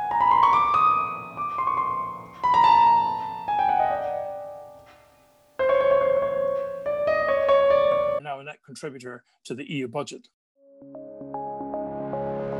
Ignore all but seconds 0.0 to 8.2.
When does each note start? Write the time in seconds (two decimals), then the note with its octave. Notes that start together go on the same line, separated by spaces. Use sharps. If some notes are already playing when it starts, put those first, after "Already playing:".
Already playing: F#5 G#5
0.11 A#5
0.21 B5
0.31 C6
0.43 C#6
0.53 D6
0.74 D#6
1.37 D6
1.58 C6
1.67 C#6
1.77 C6
2.44 B5
2.54 A#5
2.64 A5
3.48 G#5
3.59 G5
3.69 F#5
3.79 D#5
3.91 D5
5.59 C5
5.69 C#5
5.81 C#5
5.91 C#5
6.01 C5
6.17 C5
6.22 C#5
6.86 D5
7.07 D#5
7.28 C#5
7.49 C#5
7.70 D5
7.92 C#5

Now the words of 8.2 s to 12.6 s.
now a net contributor to the EU budget.